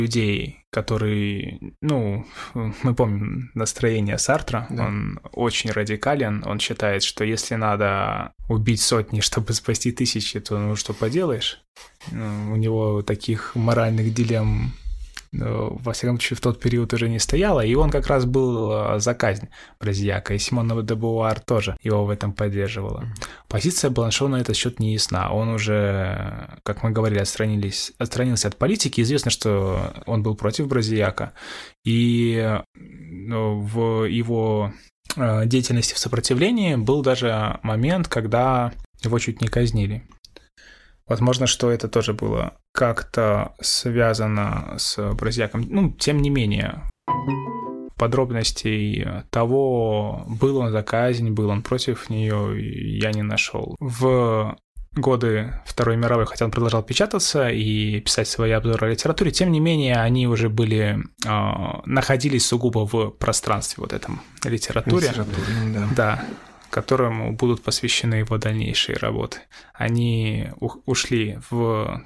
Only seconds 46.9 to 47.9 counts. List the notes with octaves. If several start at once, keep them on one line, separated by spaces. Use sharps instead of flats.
D#2 C3 B3 B5
C#3 G4 A#5 D#7
A#3 B3 A4
C4 E4 G4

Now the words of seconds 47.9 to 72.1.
подробностей того, был он за казнь, был он против нее, я не нашел. В годы Второй мировой, хотя он продолжал печататься и писать свои обзоры о литературе, тем не менее, они уже были, э, находились сугубо в пространстве вот этом литературе. Литературном, да. Да которому будут посвящены его дальнейшие работы. Они ушли в